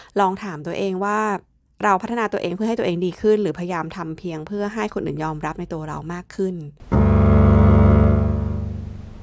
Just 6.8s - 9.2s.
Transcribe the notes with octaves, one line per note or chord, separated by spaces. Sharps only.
D2 G2